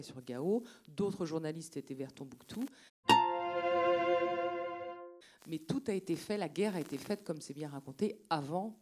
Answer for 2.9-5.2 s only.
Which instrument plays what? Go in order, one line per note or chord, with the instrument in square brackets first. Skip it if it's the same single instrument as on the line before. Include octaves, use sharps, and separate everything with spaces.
[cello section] F4 C5 F5 [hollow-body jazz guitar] A5 A#5